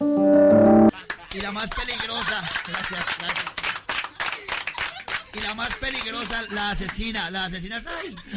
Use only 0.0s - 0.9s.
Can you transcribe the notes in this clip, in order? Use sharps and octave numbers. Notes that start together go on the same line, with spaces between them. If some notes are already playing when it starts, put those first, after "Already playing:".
D4
G3
D#4
A2
G4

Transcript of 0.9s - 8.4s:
y la más peligrosa, gracias, gracias. Y la más peligrosa, la asesina, la asesina es, ay,